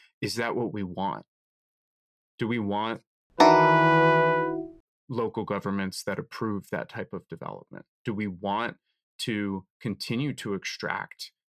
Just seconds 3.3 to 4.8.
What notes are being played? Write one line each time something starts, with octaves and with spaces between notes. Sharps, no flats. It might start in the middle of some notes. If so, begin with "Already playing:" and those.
D#3 E3 D4 E4 F#4 B4 A#5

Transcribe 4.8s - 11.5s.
local governments that approve that type of development? Do we want to continue to extract